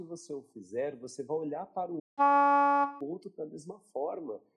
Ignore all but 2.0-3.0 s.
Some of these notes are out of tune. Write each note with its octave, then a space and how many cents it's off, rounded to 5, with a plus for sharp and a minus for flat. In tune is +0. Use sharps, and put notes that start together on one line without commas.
C#4 +35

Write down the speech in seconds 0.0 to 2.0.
que você o fizer, você vai olhar para o